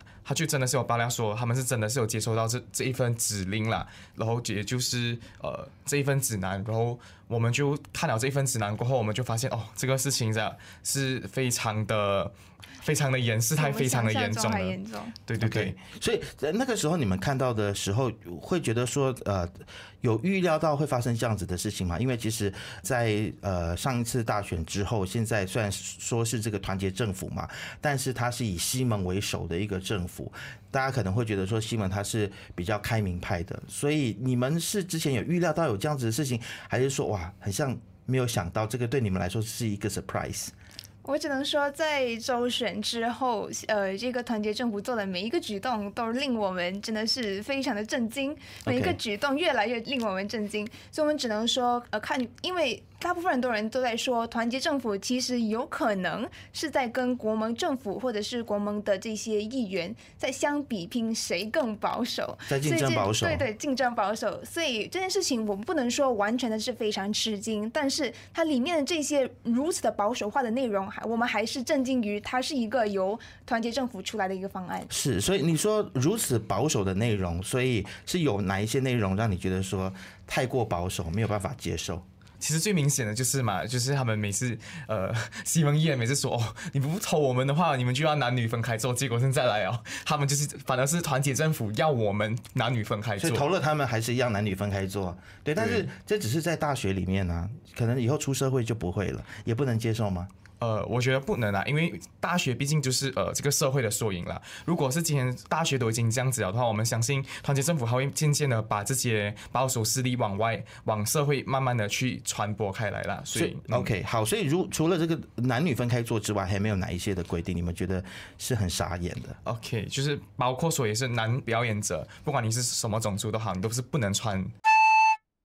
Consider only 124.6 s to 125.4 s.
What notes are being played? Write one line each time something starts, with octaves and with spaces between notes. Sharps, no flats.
A5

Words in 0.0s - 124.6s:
他就真的是有爆料说，他们是真的是有接收到这这一份指令啦，然后也就是呃这一份指南，然后我们就看了这一份指南过后，我们就发现哦，这个事情这是非常的。非常的严，事态非常的严重了。对对对，所以在那个时候你们看到的时候，会觉得说，呃，有预料到会发生这样子的事情吗？因为其实，在呃上一次大选之后，现在虽然说是这个团结政府嘛，但是它是以西蒙为首的一个政府，大家可能会觉得说西门他是比较开明派的，所以你们是之前有预料到有这样子的事情，还是说哇，很像没有想到这个对你们来说是一个 surprise？我只能说，在周选之后，呃，这个团结政府做的每一个举动都令我们真的是非常的震惊，每一个举动越来越令我们震惊，所以我们只能说，呃，看，因为。大部分很多人都在说，团结政府其实有可能是在跟国盟政府或者是国盟的这些议员在相比拼谁更保守，在竞争保守。对对，竞争保守。所以这件事情我们不能说完全的是非常吃惊，但是它里面的这些如此的保守化的内容，还我们还是震惊于它是一个由团结政府出来的一个方案。是，所以你说如此保守的内容，所以是有哪一些内容让你觉得说太过保守，没有办法接受？其实最明显的就是嘛，就是他们每次呃，西蒙叶每次说哦，你不投我们的话，你们就要男女分开做。结果现在来哦，他们就是反而是团结政府要我们男女分开做，所以投了他们还是一样男女分开做。对，但是这只是在大学里面呢，可能以后出社会就不会了，也不能接受吗？呃，我觉得不能啊，因为大学毕竟就是呃这个社会的缩影啦。如果是今天大学都已经这样子了的话，我们相信团结政府还会渐渐的把这些保守势力往外、往社会慢慢的去传播开来啦。所以，OK，好，所以如除了这个男女分开坐之外，还没有哪一些的规定，你们觉得 是很傻眼的？OK，就是包括说也是男表演者，不管你是什么种族都好，你都是不能穿。